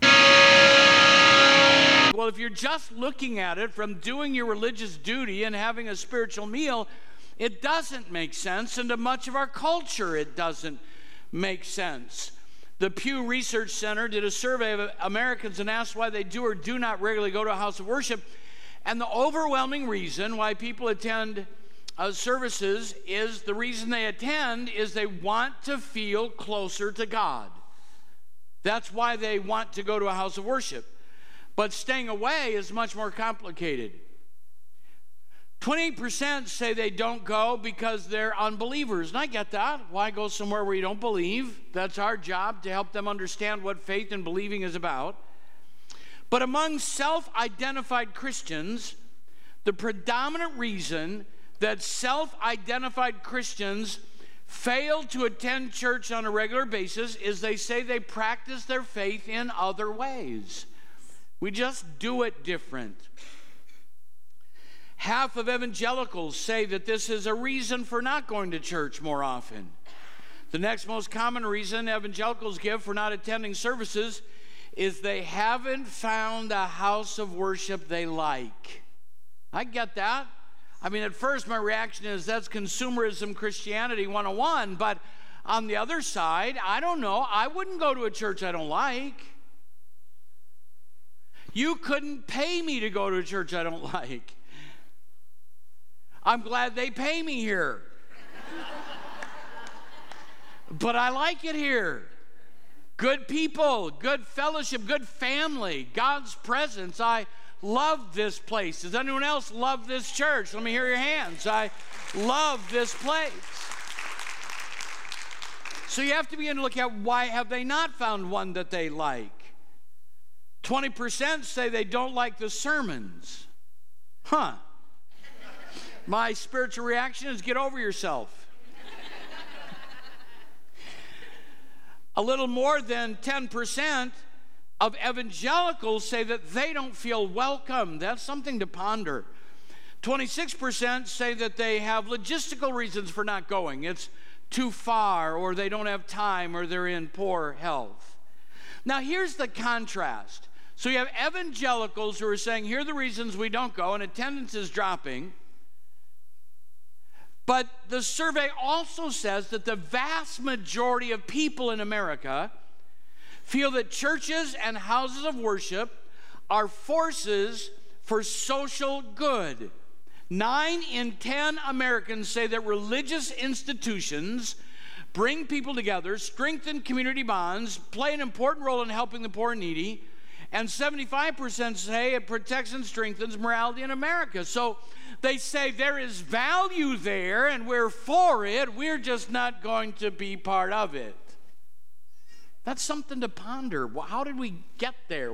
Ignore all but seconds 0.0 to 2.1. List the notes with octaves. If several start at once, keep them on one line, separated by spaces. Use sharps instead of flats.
C#4 D#4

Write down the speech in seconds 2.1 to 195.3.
Well, if you're just looking at it from doing your religious duty and having a spiritual meal, it doesn't make sense. And to much of our culture, it doesn't make sense. The Pew Research Center did a survey of Americans and asked why they do or do not regularly go to a house of worship. And the overwhelming reason why people attend uh, services is the reason they attend is they want to feel closer to God. That's why they want to go to a house of worship. But staying away is much more complicated. 28% say they don't go because they're unbelievers. And I get that. Why go somewhere where you don't believe? That's our job to help them understand what faith and believing is about. But among self identified Christians, the predominant reason that self identified Christians fail to attend church on a regular basis is they say they practice their faith in other ways. We just do it different. Half of evangelicals say that this is a reason for not going to church more often. The next most common reason evangelicals give for not attending services is they haven't found a house of worship they like. I get that. I mean, at first, my reaction is that's consumerism Christianity 101. But on the other side, I don't know. I wouldn't go to a church I don't like. You couldn't pay me to go to a church I don't like. I'm glad they pay me here. but I like it here. Good people, good fellowship, good family, God's presence. I love this place. Does anyone else love this church? Let me hear your hands. I love this place. So you have to begin to look at why have they not found one that they like? 20% say they don't like the sermons. Huh. My spiritual reaction is get over yourself. A little more than 10% of evangelicals say that they don't feel welcome. That's something to ponder. 26% say that they have logistical reasons for not going. It's too far, or they don't have time, or they're in poor health. Now, here's the contrast. So you have evangelicals who are saying, here are the reasons we don't go, and attendance is dropping. But the survey also says that the vast majority of people in America feel that churches and houses of worship are forces for social good. Nine in ten Americans say that religious institutions bring people together, strengthen community bonds, play an important role in helping the poor and needy, and 75% say it protects and strengthens morality in America. So they say there is value there and we're for it, we're just not going to be part of it. That's something to ponder. How did we get there?